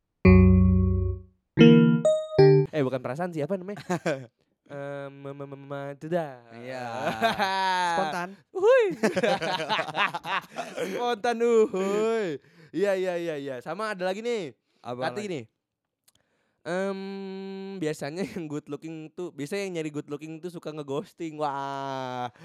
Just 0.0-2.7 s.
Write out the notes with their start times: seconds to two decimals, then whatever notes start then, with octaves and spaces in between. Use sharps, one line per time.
0.25 C2 F#2 F#3
1.57 D3 E3 A#3
2.05 D#5
2.38 D3 G4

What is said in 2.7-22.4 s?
Eh, bukan perasaan sih, apa namanya? Mem- tidak. Iya. Spontan. Uhuy. Spontan uhuy. Iya, iya, iya, iya. Sama ada lagi nih. Apa lagi? gini. Em, biasanya yang good looking tuh biasanya yang nyari good looking tuh suka ngeghosting. Wah,